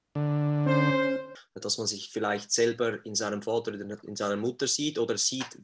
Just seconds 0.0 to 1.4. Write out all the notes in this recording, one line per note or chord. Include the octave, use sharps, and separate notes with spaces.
D3
C#4 C5